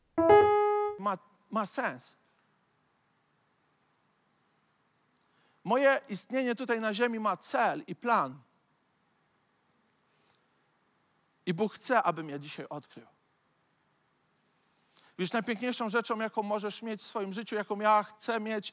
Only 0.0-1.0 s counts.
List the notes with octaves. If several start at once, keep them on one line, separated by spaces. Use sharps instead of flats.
E4
G#4
G#4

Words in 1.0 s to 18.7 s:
ma, ma sens. Moje istnienie tutaj na ziemi ma cel i plan. I Bóg chce, abym ja dzisiaj odkrył. Wiesz, najpiękniejszą rzeczą, jaką możesz mieć w swoim życiu, jaką ja chcę mieć